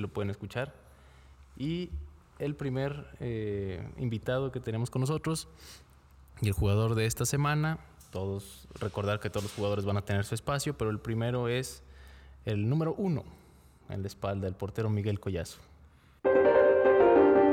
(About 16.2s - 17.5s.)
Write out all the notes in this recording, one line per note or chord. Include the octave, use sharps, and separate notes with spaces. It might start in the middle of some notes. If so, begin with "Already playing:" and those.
G4 C5
G4 C5
A#4 D5
G4 C5
G4 C5
F4 A#4
D4 G4
D4 G4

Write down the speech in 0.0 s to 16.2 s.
lo pueden escuchar. Y el primer eh, invitado que tenemos con nosotros y el jugador de esta semana, todos, recordar que todos los jugadores van a tener su espacio, pero el primero es el número uno en la espalda, el portero Miguel Collazo.